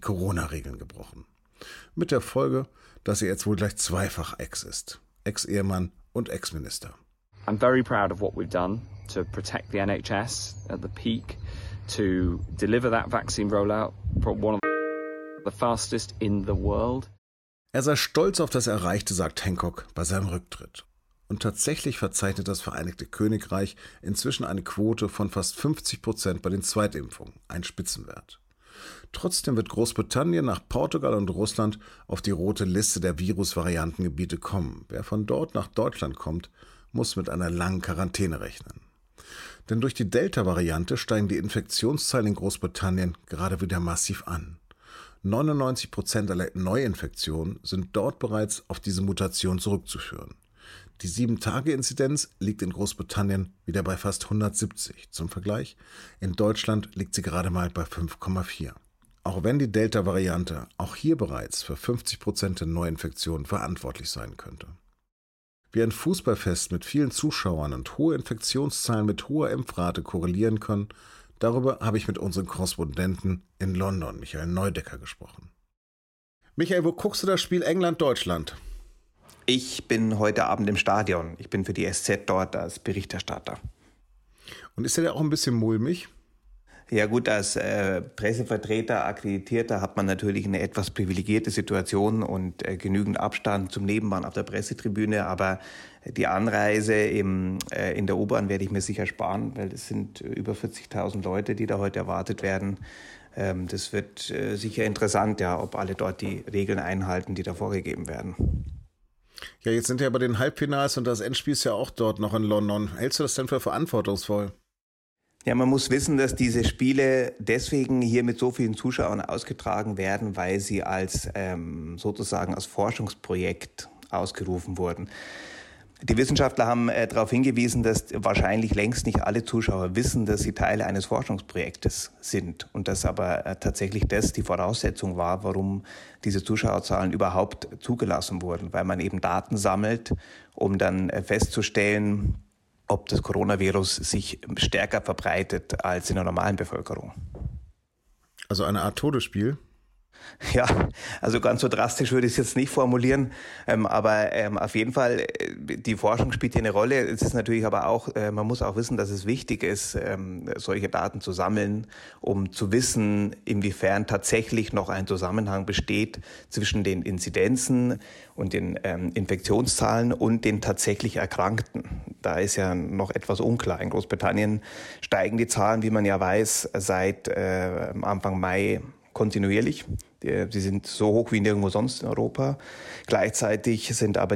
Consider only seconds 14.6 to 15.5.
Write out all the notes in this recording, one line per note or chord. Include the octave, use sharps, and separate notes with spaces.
D#4 G#4 A#4